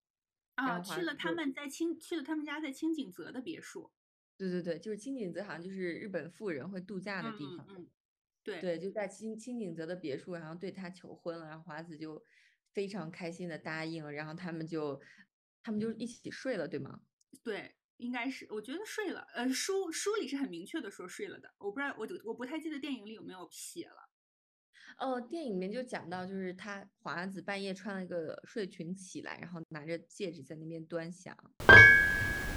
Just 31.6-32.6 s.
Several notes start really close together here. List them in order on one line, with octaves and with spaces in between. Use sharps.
G6 G#6 C#7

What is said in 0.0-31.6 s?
然啊，后去了他们在清去了他们家在清景泽的别墅。对对对，就是清景泽，好像就是日本富人会度假的地方。嗯嗯，对对，就在清清景泽的别墅，然后对他求婚了，然后华子就非常开心的答应了，然后他们就他们就一起睡了，对吗？对，应该是，我觉得睡了。呃，书书里是很明确的说睡了的，我不知道，我我不太记得电影里有没有写了。哦，电影里面就讲到，就是他华子半夜穿了一个睡裙起来，然后拿着戒指在那边端详。